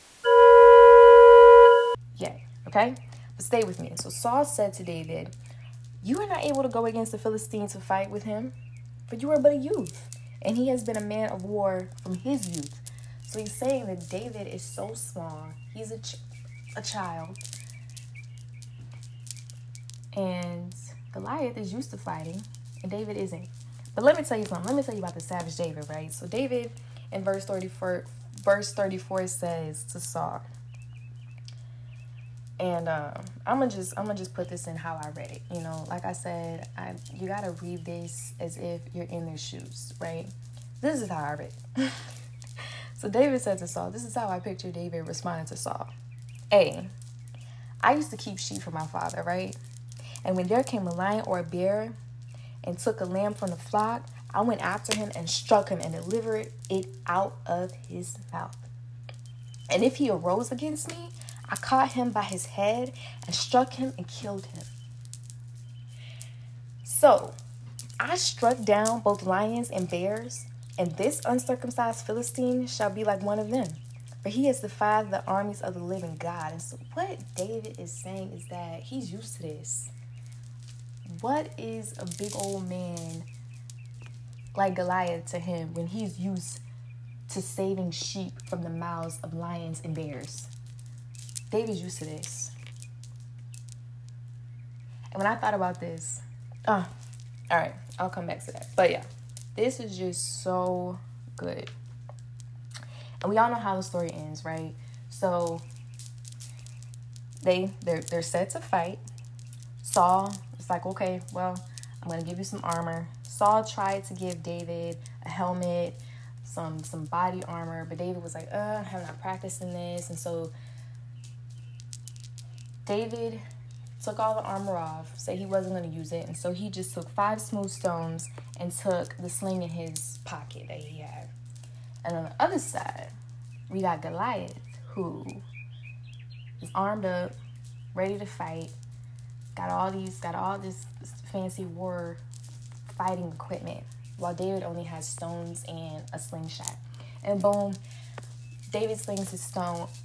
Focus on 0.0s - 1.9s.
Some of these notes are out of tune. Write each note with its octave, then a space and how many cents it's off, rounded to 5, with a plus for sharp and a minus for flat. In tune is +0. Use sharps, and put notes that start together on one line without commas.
A#4 +20 C#5 +0 B5 +0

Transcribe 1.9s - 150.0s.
yet. Okay? But stay with me. So Saul said to David, You are not able to go against the Philistines to fight with him, for you are but a youth, and he has been a man of war from his youth. So he's saying that David is so small, he's a, ch- a child, and Goliath is used to fighting, and David isn't. But let me tell you something. Let me tell you about the savage David, right? So David in verse 34, verse 34 says to Saul, and uh, I'm gonna just I'm gonna just put this in how I read it. You know, like I said, I you gotta read this as if you're in their shoes, right? This is how I read. so David said to Saul, "This is how I picture David responding to Saul." A, I used to keep sheep for my father, right? And when there came a lion or a bear and took a lamb from the flock, I went after him and struck him and delivered it out of his mouth. And if he arose against me, I caught him by his head and struck him and killed him. So I struck down both lions and bears, and this uncircumcised Philistine shall be like one of them. For he has defied the armies of the living God. And so, what David is saying is that he's used to this. What is a big old man like Goliath to him when he's used to saving sheep from the mouths of lions and bears? David's used to this. And when I thought about this, oh, all right, I'll come back to that. But yeah, this is just so good. And we all know how the story ends, right? So they they're they're set to fight. Saul like, okay, well, I'm gonna give you some armor. Saul tried to give David a helmet, some some body armor, but David was like, uh, I'm not practicing this, and so David took all the armor off, said he wasn't to use it, and so he just took five smooth stones and took the sling in his pocket that he had. And on the other side, we got Goliath, who is armed up, ready to fight, got all these, got all this fancy war fighting equipment, while David only has stones and a slingshot. And boom, David slings his stone,